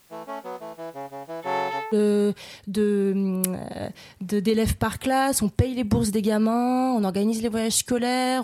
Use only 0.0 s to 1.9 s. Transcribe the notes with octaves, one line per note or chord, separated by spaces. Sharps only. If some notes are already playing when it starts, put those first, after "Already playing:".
E3 A3
A3 C#4
F#3 B3
E3 A3
E3
C#3
C#3
E3
C#3 F#3 A4
C#3